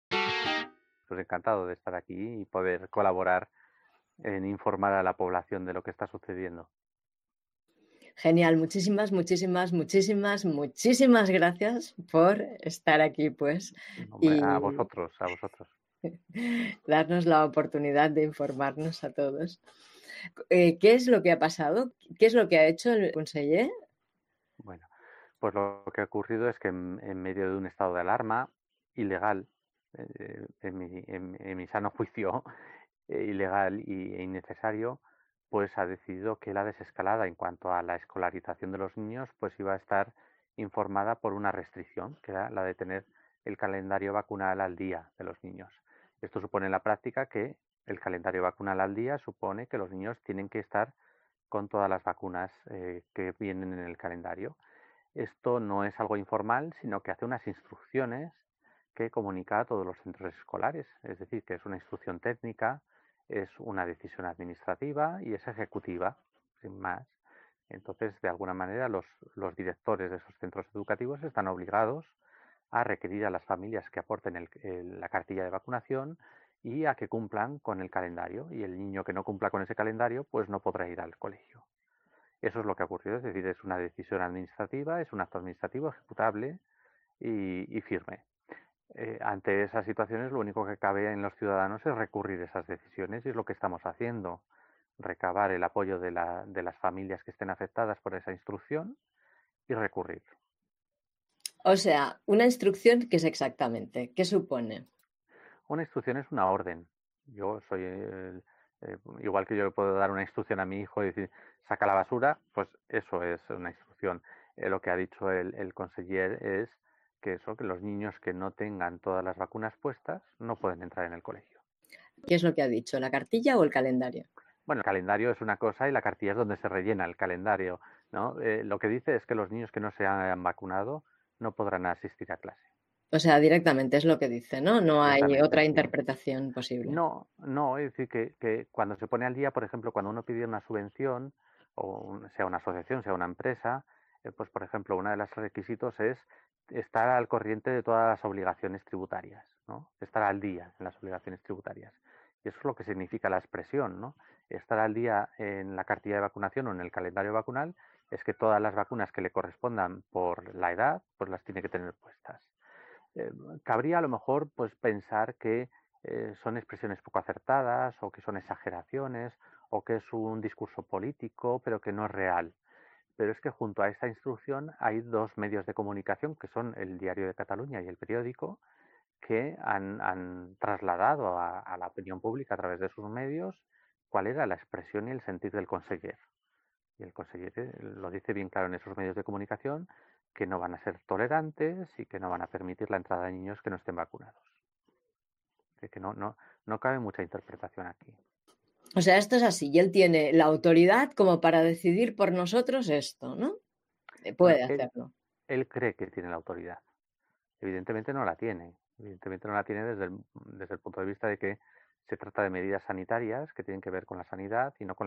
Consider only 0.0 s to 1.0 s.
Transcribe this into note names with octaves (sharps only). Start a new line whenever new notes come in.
G3 F#4 A4
A#3
A#3 D#4 G4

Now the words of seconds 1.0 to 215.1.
Pues encantado de estar aquí y poder colaborar en informar a la población de lo que está sucediendo. Genial, muchísimas, muchísimas, muchísimas, muchísimas gracias por estar aquí, pues. A vosotros, a vosotros. Darnos la oportunidad de informarnos a todos. Eh, ¿Qué es lo que ha pasado? ¿Qué es lo que ha hecho el conseller? Bueno, pues lo que ha ocurrido es que en, medio de un estado de alarma ilegal, eh, en, mi, sano juicio, eh, ilegal e innecesario, pues ha decidido que la desescalada en cuanto a la escolarización de los niños pues iba a estar informada por una restricción, que era la de tener el calendario vacunal al día de los niños. Esto supone en la práctica que el calendario vacunal al día supone que los niños tienen que estar con todas las vacunas eh, que vienen en el calendario. Esto no es algo informal, sino que hace unas instrucciones que comunica a todos los centros escolares, es decir, que es una instrucción técnica es una decisión administrativa y es ejecutiva, sin más. Entonces, de alguna manera, los, directores de esos centros educativos están obligados a requerir a las familias que aporten la cartilla de vacunación y a que cumplan con el calendario. Y el niño que no cumpla con ese calendario, pues no podrá ir al colegio. Eso es lo que ha ocurrido, es decir, es una decisión administrativa, es un acto administrativo ejecutable y firme. Eh, ante esas situaciones lo único que cabe en los ciudadanos es recurrir a esas decisiones y es lo que estamos haciendo, recabar el apoyo de, la, de las familias que estén afectadas por esa instrucción y recurrir. O sea, una instrucción que es exactamente, ¿qué supone? Una instrucción es una orden. Yo soy eh, igual que yo puedo dar una instrucción a mi hijo y decir saca la basura, pues eso es una instrucción. Eh, lo que ha dicho el, el conseller es que eso, que los niños que no tengan todas las vacunas puestas no pueden entrar en el colegio. ¿Qué es lo que ha dicho? ¿La cartilla o el calendario? Bueno, el calendario es una cosa y la cartilla es donde se rellena el calendario. ¿no? Eh, lo que dice es que los niños que no se han vacunado no podrán asistir a clase. O sea, directamente es lo que dice, ¿no? No hay otra interpretación posible. No, no, es decir, que, cuando se pone al día, por ejemplo, cuando uno pide una subvención, o sea una asociación, sea una empresa, eh, pues por ejemplo, uno de los requisitos es estar al corriente de todas las obligaciones tributarias, ¿no? Estar al día en las obligaciones tributarias. Y eso es lo que significa la expresión, ¿no? Estar al día en la cartilla de vacunación o en el calendario vacunal es que todas las vacunas que le correspondan por la edad, pues las tiene que tener puestas. Eh, cabría a lo mejor pues pensar que eh, son expresiones poco acertadas o que son exageraciones o que es un discurso político pero que no es real. Pero es que junto a esta instrucción hay dos medios de comunicación que son el Diario de Cataluña y el periódico que han, trasladado a, la opinión pública a través de sus medios cuál era la expresión y el sentir del conseller. Y el conseller eh, lo dice bien claro en esos medios de comunicación que no van a ser tolerantes y que no van a permitir la entrada de niños que no estén vacunados. Que no, no, no cabe mucha interpretación aquí. O sea, esto es así, y él tiene la autoridad como para decidir por nosotros esto, ¿no? Eh, puede hacerlo. Él cree que tiene la autoridad. Evidentemente no la tiene. Evidentemente no la tiene desde el, desde el punto de vista de que se trata de medidas sanitarias que tienen que ver con la sanidad y no con